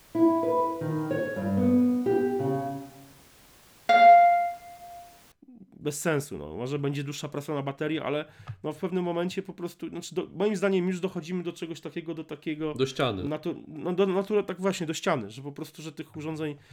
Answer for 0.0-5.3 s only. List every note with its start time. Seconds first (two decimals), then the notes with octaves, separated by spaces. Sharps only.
0.15 E4
0.43 B4
0.81 D#3
1.11 C#5
1.36 G2
1.57 B3
2.06 G4
2.39 C#3
3.89 F5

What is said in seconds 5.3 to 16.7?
bez sensu. No. Może będzie dłuższa praca na baterii, ale no, w pewnym momencie po prostu, znaczy do, moim zdaniem już dochodzimy do czegoś takiego, do takiego... Do ściany. Natu, no, do natury, tak właśnie, do ściany, że po prostu, że tych urządzeń